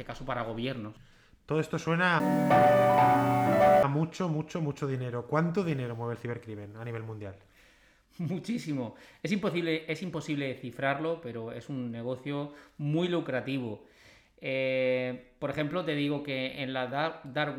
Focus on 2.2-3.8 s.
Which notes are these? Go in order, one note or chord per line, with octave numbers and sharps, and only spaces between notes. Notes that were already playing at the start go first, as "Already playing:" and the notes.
Already playing: D3 F#3 B3 D4
E2 B2 G3 D4 D5 F#5
B5
B2 G3 C#4 F#5 A5
A2 G3 D4
E5
D5 F#5